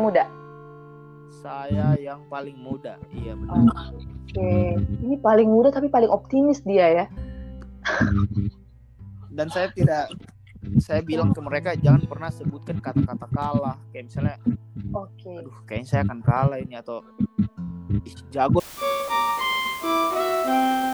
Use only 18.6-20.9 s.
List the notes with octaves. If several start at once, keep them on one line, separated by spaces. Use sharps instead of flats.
C#5 D6
A#5 D6
C6
E4 D6
F#4 E5
C4 G5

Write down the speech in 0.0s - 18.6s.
muda saya yang paling muda. Iya benar. Oke. Okay. Ini paling muda tapi paling optimis dia ya. dan saya tidak saya bilang ke mereka jangan pernah sebutkan kata-kata kalah kayak misalnya oke okay. aduh kayaknya saya akan kalah ini atau jago